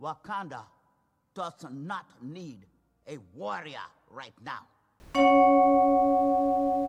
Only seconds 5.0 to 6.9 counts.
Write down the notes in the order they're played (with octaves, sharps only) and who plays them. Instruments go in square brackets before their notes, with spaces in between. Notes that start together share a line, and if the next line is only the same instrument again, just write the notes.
[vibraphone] C#4 C#5 F#5